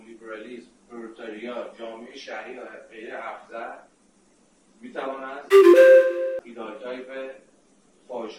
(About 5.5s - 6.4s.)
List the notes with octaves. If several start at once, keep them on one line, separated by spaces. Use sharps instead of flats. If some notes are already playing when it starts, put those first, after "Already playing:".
G4
F4
C5